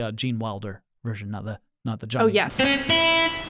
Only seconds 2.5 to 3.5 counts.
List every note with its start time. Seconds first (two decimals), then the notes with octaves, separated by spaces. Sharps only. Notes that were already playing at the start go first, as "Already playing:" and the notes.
2.60 C4
2.65 C#4
2.90 E4